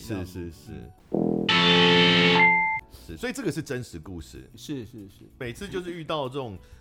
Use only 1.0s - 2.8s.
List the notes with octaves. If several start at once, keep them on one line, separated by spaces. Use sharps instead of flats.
E1
F2 C#4 A4
A5 C7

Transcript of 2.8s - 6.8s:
是，所以这个是真实故事。是是是，每次就是遇到这种。